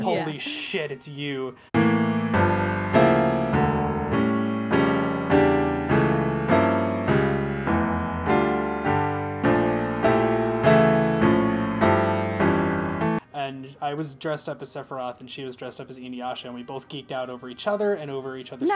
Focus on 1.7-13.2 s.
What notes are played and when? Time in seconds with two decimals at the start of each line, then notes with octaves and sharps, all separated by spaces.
1.74 A2 E3 A#3
2.34 G1 G2 F3
2.93 D2 C#3 F3 A#3 E4
3.52 E1 D2 D3
4.12 A2 G3 C#4
4.71 F1 F2 C#3 G3 C#4
5.30 E2 C#3 G3 D4 G4
5.89 C#2 C#3 E3 A3
6.48 G2 F3 A#3 C#4 E4
7.08 C#2 C#3 G3
7.67 F1 E2 E3
8.26 D2 D3 G3 D4 F4
8.85 G2 D3 G3 D4 G4
9.44 A#1 A#2 F3 A3 D4
10.03 A#1 A#2 A3 E4 G4
10.63 D2 C#3 E3 A3 E4
11.21 A#1 A2 F3 C#4
11.81 G2 F3 A3 E4 G4
12.39 G1 F2 E3 G3 C#4
13.01 E3 A3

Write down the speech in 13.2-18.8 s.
And I was dressed up as Sephiroth and she was dressed up as Inuyasha. And we both geeked out over each other and over each other's No!